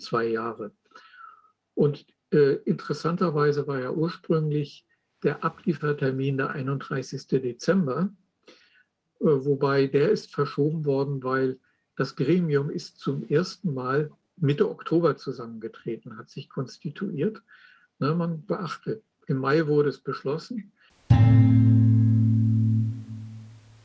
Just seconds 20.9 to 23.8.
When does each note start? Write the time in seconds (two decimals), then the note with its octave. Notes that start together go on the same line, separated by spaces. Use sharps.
21.10 A2 C4